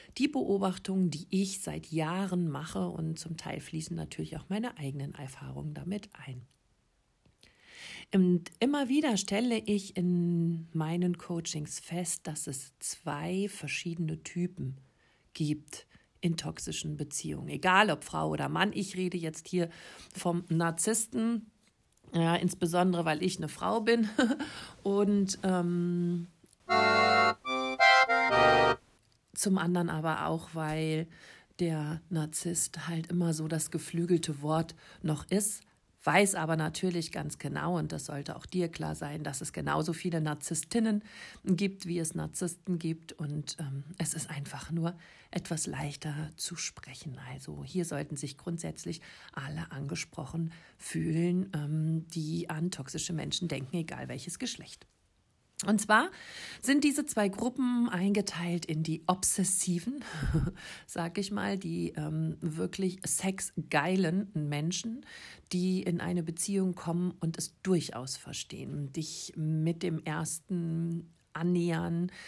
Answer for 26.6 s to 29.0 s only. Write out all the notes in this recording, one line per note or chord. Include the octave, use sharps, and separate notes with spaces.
G2 A3 F#4 F5 E6 F6
C3 D6
C5 E5 F5 G5 C6
C4 A#4 F5
D2 B2 A#3 G4 A#4 D#5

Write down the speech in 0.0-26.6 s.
die Beobachtungen, die ich seit Jahren mache und zum Teil fließen natürlich auch meine eigenen Erfahrungen damit ein. Und immer wieder stelle ich in meinen Coachings fest, dass es zwei verschiedene Typen gibt in toxischen Beziehungen. Egal ob Frau oder Mann. Ich rede jetzt hier vom Narzissten, ja, insbesondere weil ich eine Frau bin und ähm,